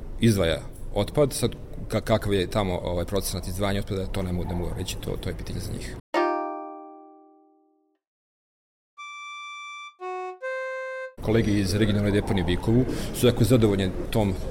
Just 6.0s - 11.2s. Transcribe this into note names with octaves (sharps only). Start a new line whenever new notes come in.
D#4 F4 G4
D6
F#4
C5